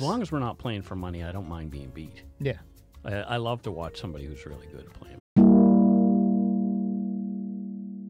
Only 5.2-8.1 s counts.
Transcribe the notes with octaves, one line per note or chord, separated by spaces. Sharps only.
G3 A#3 E4